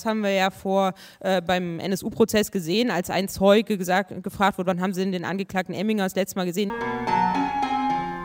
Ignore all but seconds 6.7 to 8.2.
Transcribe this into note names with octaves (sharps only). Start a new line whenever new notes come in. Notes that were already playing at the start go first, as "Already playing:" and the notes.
Already playing: A#3 A#5
B2
F#3 A5
C#4 G#5
C4 G#5
F3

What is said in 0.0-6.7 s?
haben wir ja vor äh, beim NSU-Prozess gesehen, als ein Zeuge gesagt, gefragt wurde, wann haben Sie denn den Angeklagten Emminger das letzte Mal gesehen?